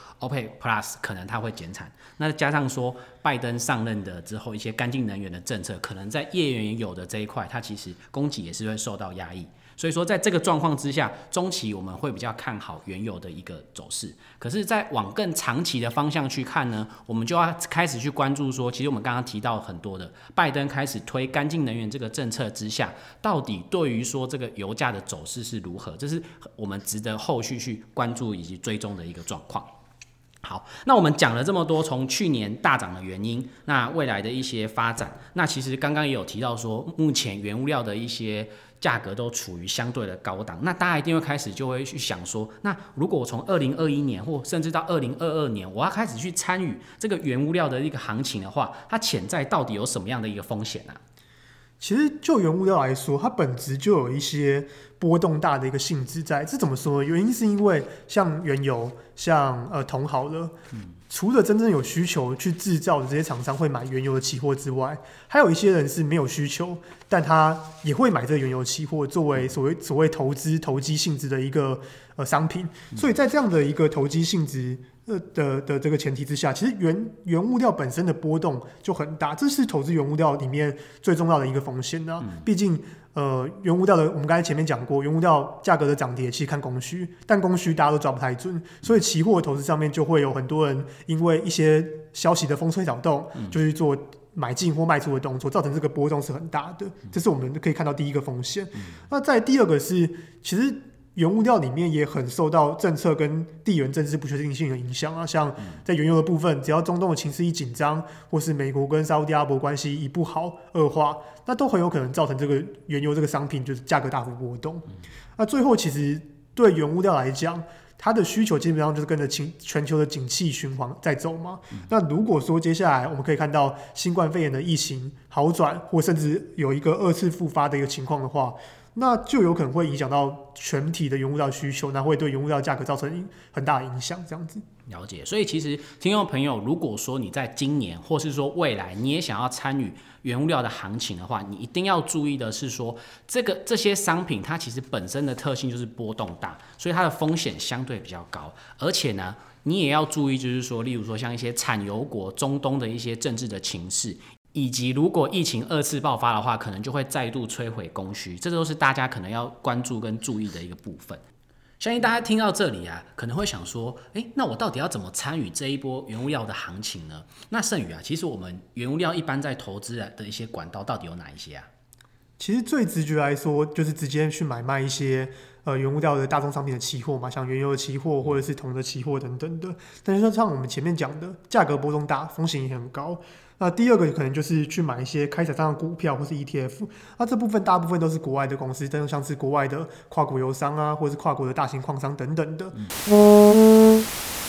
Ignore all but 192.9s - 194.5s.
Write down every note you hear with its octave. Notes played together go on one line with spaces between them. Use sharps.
G#3
A3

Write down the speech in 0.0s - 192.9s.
，OPEC Plus 可能它会减产，那加上说拜登上任的之后，一些干净能源的政策，可能在页岩油的这一块，它其实供给也是会受到压抑。所以说，在这个状况之下，中期我们会比较看好原油的一个走势。可是，在往更长期的方向去看呢，我们就要开始去关注说，其实我们刚刚提到很多的，拜登开始推干净能源这个政策之下，到底对于说这个油价的走势是如何？这是我们值得后续去关注以及追踪的一个状况。好，那我们讲了这么多，从去年大涨的原因，那未来的一些发展，那其实刚刚也有提到说，目前原物料的一些。价格都处于相对的高档，那大家一定会开始就会去想说，那如果我从二零二一年或甚至到二零二二年，我要开始去参与这个原物料的一个行情的话，它潜在到底有什么样的一个风险呢？其实就原物料来说，它本质就有一些波动大的一个性质在。这怎么说？原因是因为像原油、像呃铜好了，嗯。除了真正有需求去制造的这些厂商会买原油的期货之外，还有一些人是没有需求，但他也会买这个原油期货作为所谓所谓投资投机性质的一个呃商品。所以在这样的一个投机性质呃的的这个前提之下，其实原原物料本身的波动就很大，这是投资原物料里面最重要的一个风险呢。毕竟。呃，原物料的我们刚才前面讲过，原物料价格的涨跌其实看供需，但供需大家都抓不太准，所以期货投资上面就会有很多人因为一些消息的风吹草动，就去做买进或卖出的动作，造成这个波动是很大的，这是我们可以看到第一个风险。那在第二个是，其实。原物料里面也很受到政策跟地缘政治不确定性的影响啊，像在原油的部分，只要中东的情势一紧张，或是美国跟沙特阿拉伯关系一不好恶化，那都很有可能造成这个原油这个商品就是价格大幅波动。那最后其实对原物料来讲，它的需求基本上就是跟着全全球的景气循环在走嘛。那如果说接下来我们可以看到新冠肺炎的疫情好转，或甚至有一个二次复发的一个情况的话，那就有可能会影响到全体的原物料需求，那会对原物料价格造成很大的影响。这样子了解，所以其实听众朋友，如果说你在今年或是说未来你也想要参与原物料的行情的话，你一定要注意的是说，这个这些商品它其实本身的特性就是波动大，所以它的风险相对比较高。而且呢，你也要注意，就是说，例如说像一些产油国、中东的一些政治的情势。以及如果疫情二次爆发的话，可能就会再度摧毁供需，这都是大家可能要关注跟注意的一个部分。相信大家听到这里啊，可能会想说，诶，那我到底要怎么参与这一波原物料的行情呢？那剩余啊，其实我们原物料一般在投资的一些管道到底有哪一些啊？其实最直觉来说，就是直接去买卖一些呃原物料的大宗商品的期货嘛，像原油的期货或者是铜的期货等等的。但是说像我们前面讲的，价格波动大，风险也很高。那第二个可能就是去买一些开采上的股票或是 ETF，那这部分大部分都是国外的公司，真像是国外的跨国油商啊，或者是跨国的大型矿商等等的